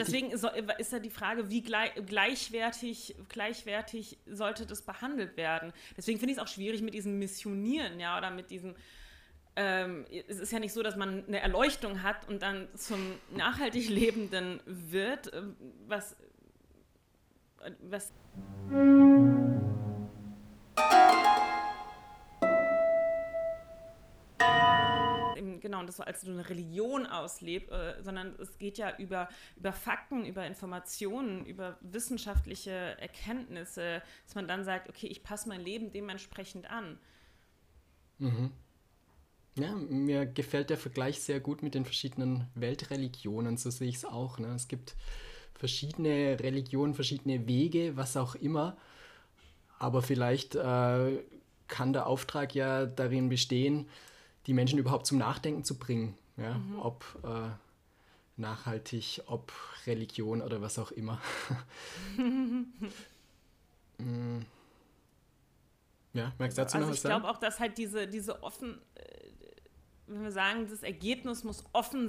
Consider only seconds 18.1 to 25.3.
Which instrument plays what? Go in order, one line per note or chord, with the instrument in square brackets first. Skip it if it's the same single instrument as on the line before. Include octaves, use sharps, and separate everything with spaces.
[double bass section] G2
C#4
B2
G#2
[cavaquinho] D#5 G5 A5
E4 F#4 F5 G5
C5 C6
G#5
C5
[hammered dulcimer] E5
[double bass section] A1 F2 D3 [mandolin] A#3 B3 [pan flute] B5 [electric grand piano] A#6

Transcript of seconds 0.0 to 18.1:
deswegen ist, ist ja die Frage, wie gleich, gleichwertig, gleichwertig sollte das behandelt werden. Deswegen finde ich es auch schwierig mit diesem Missionieren, ja, oder mit diesem ähm, es ist ja nicht so, dass man eine Erleuchtung hat und dann zum nachhaltig Lebenden wird, ähm, was was